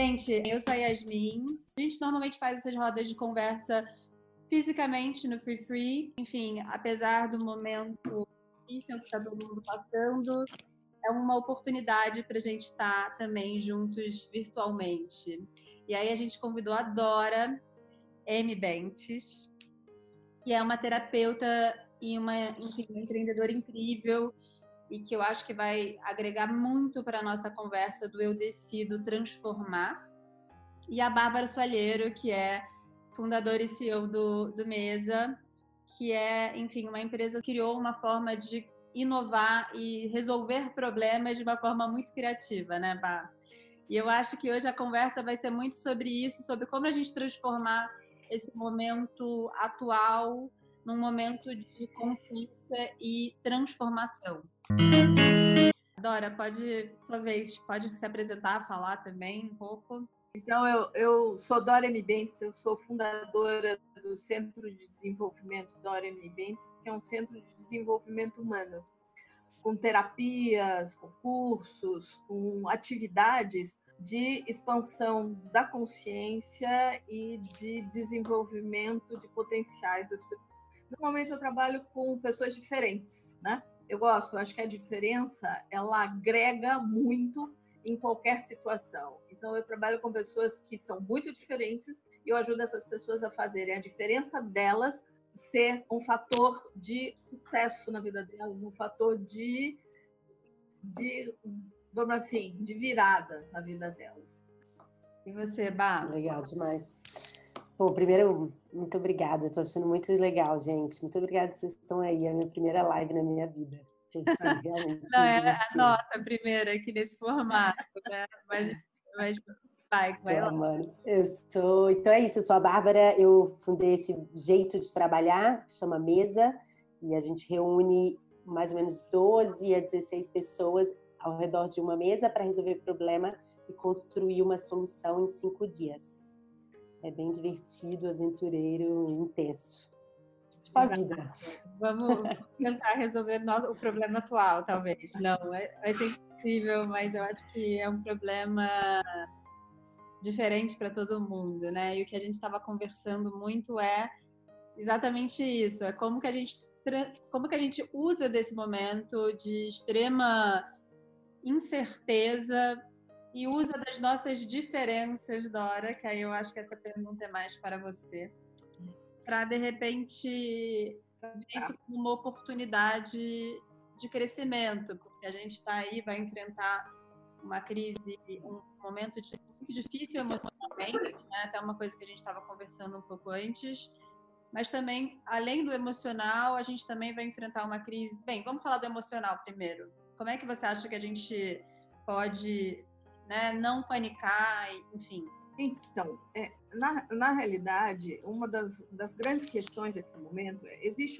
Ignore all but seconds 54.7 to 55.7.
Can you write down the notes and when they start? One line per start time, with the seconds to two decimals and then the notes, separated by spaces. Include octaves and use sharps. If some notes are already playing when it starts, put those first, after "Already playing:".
Already playing: G#2
54.79 E3
54.92 D#4
55.17 G#3 C#4
55.56 D#4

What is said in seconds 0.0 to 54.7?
Gente, eu sou a Yasmin. A gente normalmente faz essas rodas de conversa fisicamente no Free Free. Enfim, apesar do momento difícil que está todo mundo passando, é uma oportunidade para a gente estar tá também juntos virtualmente. E aí a gente convidou a Dora M. Bentes, que é uma terapeuta e uma, uma empreendedora incrível e que eu acho que vai agregar muito para a nossa conversa do Eu Decido Transformar. E a Bárbara Soalheiro, que é fundadora e CEO do, do Mesa, que é, enfim, uma empresa que criou uma forma de inovar e resolver problemas de uma forma muito criativa, né, Bá? E eu acho que hoje a conversa vai ser muito sobre isso, sobre como a gente transformar esse momento atual num momento de consciência e transformação.